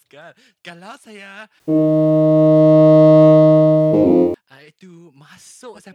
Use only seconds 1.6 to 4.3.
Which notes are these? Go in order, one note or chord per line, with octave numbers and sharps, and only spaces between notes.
D#3
G#2
F2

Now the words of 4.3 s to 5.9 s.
uh, itu masuk saya